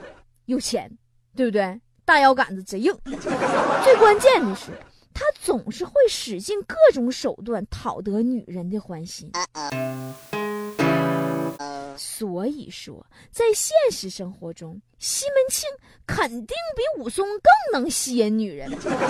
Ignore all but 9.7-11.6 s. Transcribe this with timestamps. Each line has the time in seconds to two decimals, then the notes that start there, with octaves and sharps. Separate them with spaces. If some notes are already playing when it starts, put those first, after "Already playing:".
9.72 C3
10.33 G#3
10.79 A2 C#3 E3 G3 C#4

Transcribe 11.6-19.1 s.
所以说，在现实生活中。西门庆肯定比武松更能吸引女人。